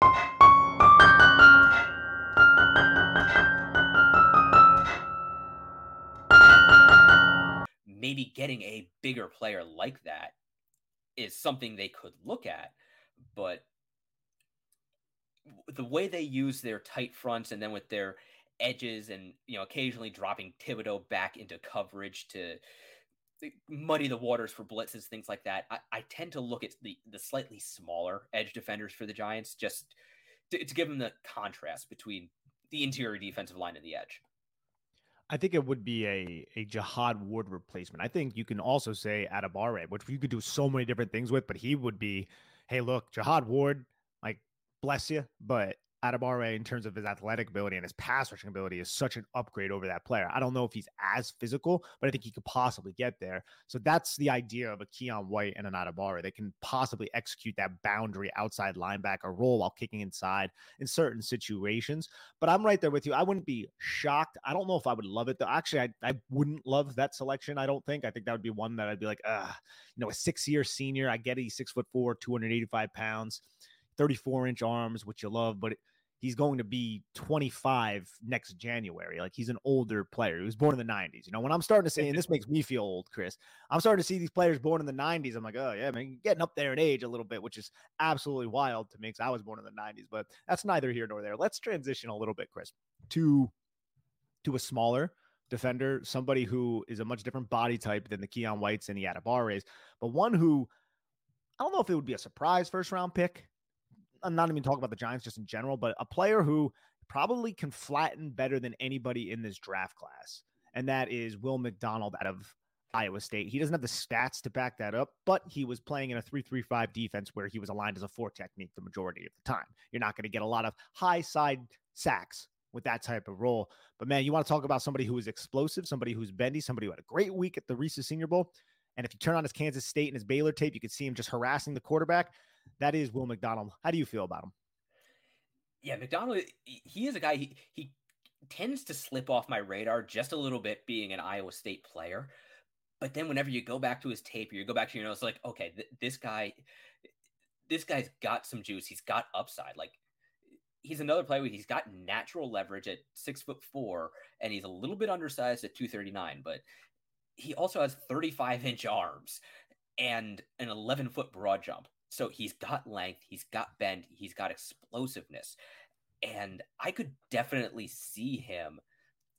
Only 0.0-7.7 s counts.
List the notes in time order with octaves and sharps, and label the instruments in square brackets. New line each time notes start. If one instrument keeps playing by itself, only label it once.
[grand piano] C6
C#6
D6
G6
F#6
F6
F6
F#6
G6
F#6
G6
G6
F#6
F6
E6
D#6
E6
F6
F6
F#6
F6
F6
F#6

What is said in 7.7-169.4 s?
maybe getting a bigger player like that is something they could look at. But the way they use their tight fronts and then with their edges and you know occasionally dropping Thibodeaux back into coverage to eh, muddy the waters for blitzes, things like that. I, I tend to look at the the slightly smaller edge defenders for the Giants just to, to give them the contrast between the interior defensive line and the edge. I think it would be a a Jihad Ward replacement. I think you can also say Adebawore, which you could do so many different things with, but he would be, hey, look, Jihad Ward, like bless you, but Adebawore in terms of his athletic ability and his pass rushing ability is such an upgrade over that player. I don't know if he's as physical, but I think he could possibly get there. So that's the idea of a Keion White and an Adebawore. They can possibly execute that boundary outside linebacker role while kicking inside in certain situations. But I'm right there with you. I wouldn't be shocked. I don't know if I would love it though. Actually, I, I wouldn't love that selection. I don't think. I think that would be one that I'd be like, uh, you know, a six year senior. I get it. He's six foot four, 285 pounds. 34 inch arms, which you love, but he's going to be 25 next January. Like he's an older player. He was born in the 90s. You know, when I'm starting to say, and this makes me feel old, Chris, I'm starting to see these players born in the 90s. I'm like, oh, yeah, man, getting up there in age a little bit, which is absolutely wild to me because I was born in the 90s, but that's neither here nor there. Let's transition a little bit, Chris, to to a smaller defender, somebody who is a much different body type than the Keion Whites and the Adebawores, but one who I don't know if it would be a surprise first round pick. I'm not even talking about the Giants just in general, but a player who probably can flatten better than anybody in this draft class. And that is Will McDonald out of Iowa State. He doesn't have the stats to back that up, but he was playing in a 3-3-5 defense where he was aligned as a four technique the majority of the time. You're not going to get a lot of high side sacks with that type of role. But man, you want to talk about somebody who is explosive, somebody who's bendy, somebody who had a great week at the Reese's Senior Bowl. And if you turn on his Kansas State and his Baylor tape, you could see him just harassing the quarterback. That is Will McDonald. How do you feel about him? Yeah, McDonald, he is a guy, he, he tends to slip off my radar just a little bit being an Iowa State player. But then whenever you go back to his tape, or you go back to your notes, like, okay, th- this guy, this guy's got some juice. He's got upside. Like he's another player. He's got natural leverage at six foot four, and he's a little bit undersized at 239, but he also has 35 inch arms and an 11 foot broad jump. So he's got length, he's got bend, he's got explosiveness. And I could definitely see him